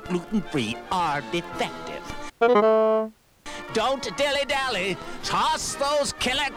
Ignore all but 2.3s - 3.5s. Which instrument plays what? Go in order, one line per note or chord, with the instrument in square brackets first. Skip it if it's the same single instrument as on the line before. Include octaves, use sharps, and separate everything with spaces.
[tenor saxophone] A#3
B3
G#3
A3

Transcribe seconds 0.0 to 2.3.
gluten free, are defective.